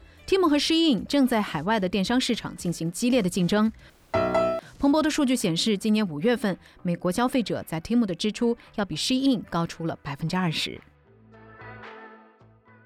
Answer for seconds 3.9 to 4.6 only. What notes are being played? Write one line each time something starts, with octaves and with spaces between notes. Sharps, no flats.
B1 E5
E5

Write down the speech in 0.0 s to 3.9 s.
Tim 和 Shein 正在海外的电商市场进行激烈的竞争。